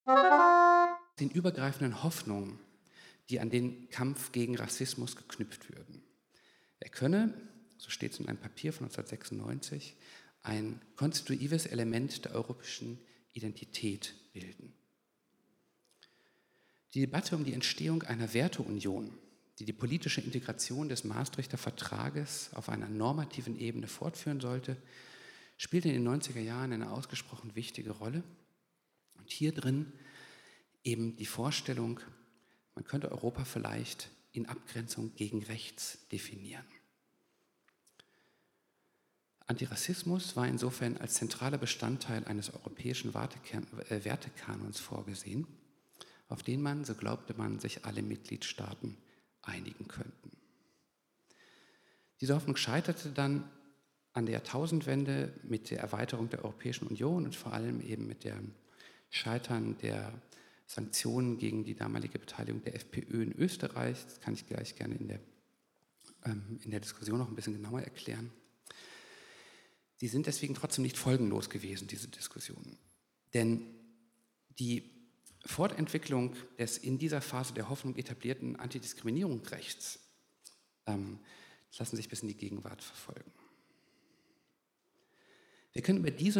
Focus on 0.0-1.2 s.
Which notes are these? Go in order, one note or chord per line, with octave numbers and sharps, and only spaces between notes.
C4
C#5
F#4
D4
F4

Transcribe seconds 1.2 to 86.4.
den übergreifenden Hoffnungen, die an den Kampf gegen Rassismus geknüpft würden. Er könne, so steht es in einem Papier von 1996, ein konstitutives Element der europäischen Identität bilden. Die Debatte um die Entstehung einer Werteunion, die die politische Integration des Maastrichter Vertrages auf einer normativen Ebene fortführen sollte, spielte in den 90er Jahren eine ausgesprochen wichtige Rolle. Und hier drin eben die Vorstellung, man könnte Europa vielleicht in Abgrenzung gegen rechts definieren. Antirassismus war insofern als zentraler Bestandteil eines europäischen äh, Wertekanons vorgesehen, auf den man, so glaubte man, sich alle Mitgliedstaaten einigen könnten. Diese Hoffnung scheiterte dann an der Jahrtausendwende mit der Erweiterung der Europäischen Union und vor allem eben mit dem Scheitern der Sanktionen gegen die damalige Beteiligung der FPÖ in Österreich. Das kann ich gleich gerne in der, ähm, in der Diskussion noch ein bisschen genauer erklären. Sie sind deswegen trotzdem nicht folgenlos gewesen, diese Diskussionen. Denn die Fortentwicklung des in dieser Phase der Hoffnung etablierten Antidiskriminierungsrechts ähm, lassen sich bis in die Gegenwart verfolgen. Wir können über diese